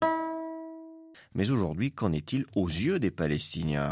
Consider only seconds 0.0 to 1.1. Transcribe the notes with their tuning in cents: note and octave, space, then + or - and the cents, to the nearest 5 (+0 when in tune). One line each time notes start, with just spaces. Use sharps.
E4 -30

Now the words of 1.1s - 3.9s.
Mais aujourd'hui, qu'en est-il aux yeux des Palestiniens?